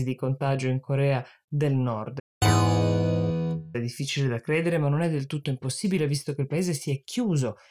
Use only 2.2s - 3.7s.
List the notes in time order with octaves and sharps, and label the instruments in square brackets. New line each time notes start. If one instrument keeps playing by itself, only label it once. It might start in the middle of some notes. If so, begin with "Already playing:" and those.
[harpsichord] E2 F#5 [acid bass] G#2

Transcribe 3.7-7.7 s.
È difficile da credere, ma non è del tutto impossibile visto che il paese si è chiuso